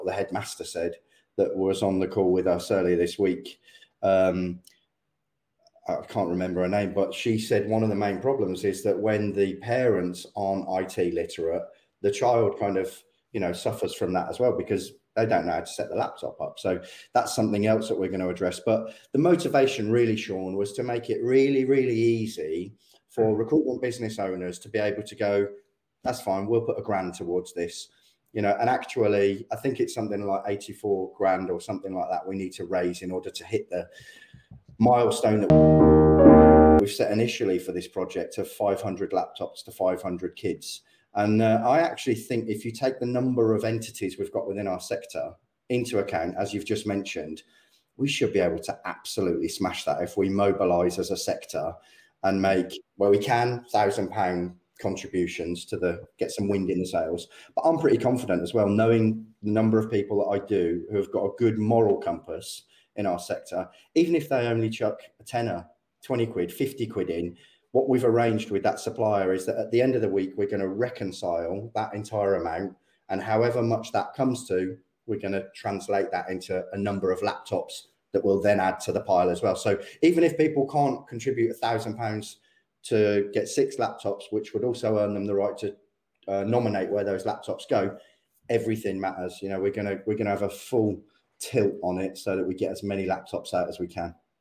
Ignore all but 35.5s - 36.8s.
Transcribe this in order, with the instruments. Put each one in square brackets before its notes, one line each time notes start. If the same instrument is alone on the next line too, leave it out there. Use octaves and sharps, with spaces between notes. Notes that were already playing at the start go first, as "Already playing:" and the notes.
Already playing: [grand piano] D#2 D#3 D#5
D#2 D#3
C#5
D#2 D#3 D#5